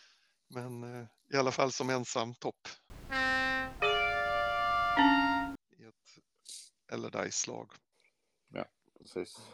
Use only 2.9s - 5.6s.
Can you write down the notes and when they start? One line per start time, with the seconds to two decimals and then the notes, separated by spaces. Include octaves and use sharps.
3.12 C4
3.82 G#4 D5 F5
4.97 C#4 D4 A#5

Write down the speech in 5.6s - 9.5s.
i ett Allardyce-lag. Precis.